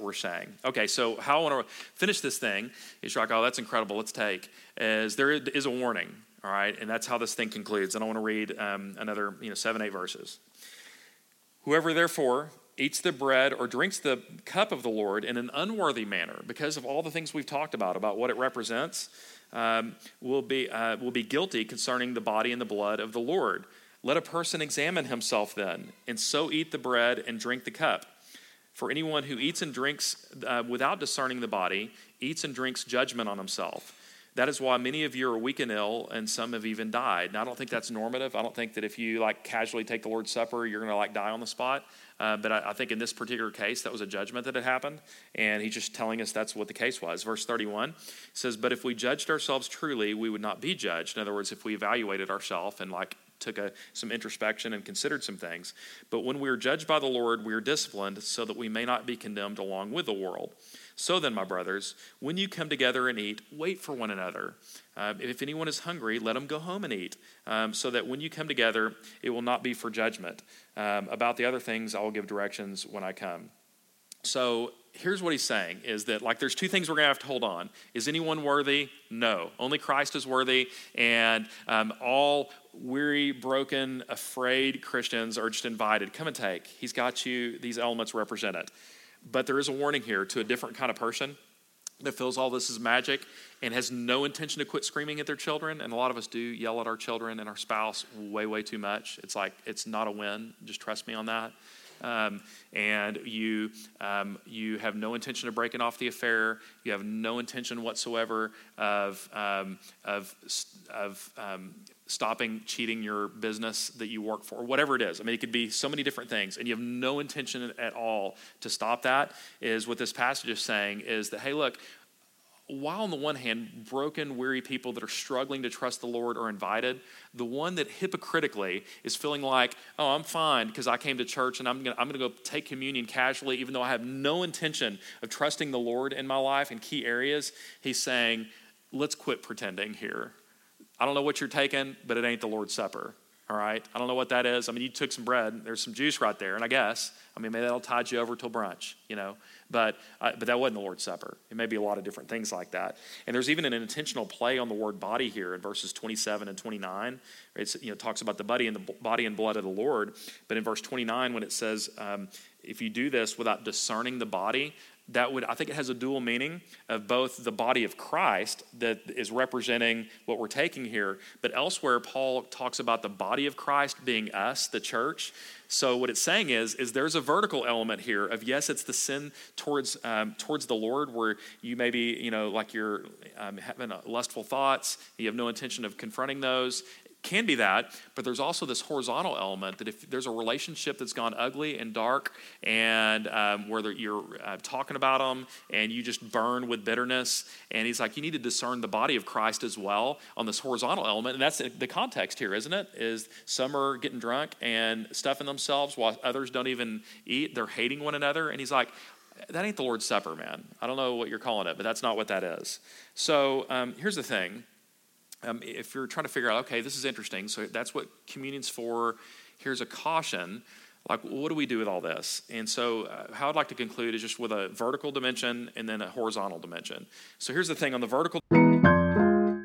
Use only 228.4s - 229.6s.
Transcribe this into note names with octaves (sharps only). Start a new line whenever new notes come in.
E3 G#3 B3 A#5 C#7
F2 D5 C6 G6 G#6
G#3 F4